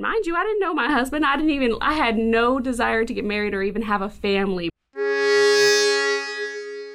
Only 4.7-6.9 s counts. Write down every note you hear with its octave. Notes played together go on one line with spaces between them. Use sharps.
C#4 G#4